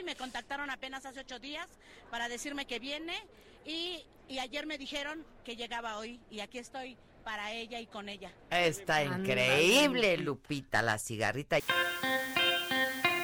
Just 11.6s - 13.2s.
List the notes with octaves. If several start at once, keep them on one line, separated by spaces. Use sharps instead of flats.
F4 C5
C4
F4 C5
C4
F4